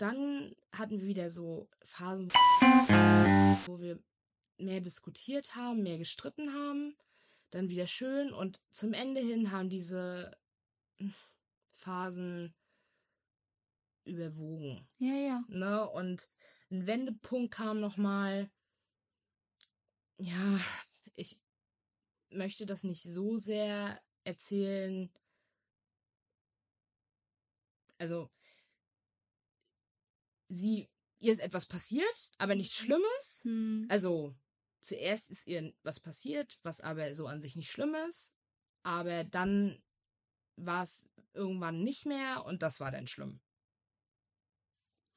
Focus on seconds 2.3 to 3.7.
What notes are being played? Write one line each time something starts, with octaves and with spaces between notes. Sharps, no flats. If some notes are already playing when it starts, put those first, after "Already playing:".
B5
B3 C4
G#2 F3
G2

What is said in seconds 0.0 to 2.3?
dann hatten wir wieder so Phasen,